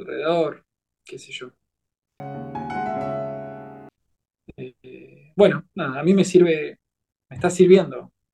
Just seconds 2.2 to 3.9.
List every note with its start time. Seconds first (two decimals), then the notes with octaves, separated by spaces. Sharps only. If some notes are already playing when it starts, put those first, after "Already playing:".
Already playing: C#3 G#3 F#5
2.34 D#2
2.54 D#2 G#5
2.70 G#3 F#5
2.86 E5
2.96 C#3 E5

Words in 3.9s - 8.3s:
Eh, bueno, nada, a mí me sirve, me está sirviendo.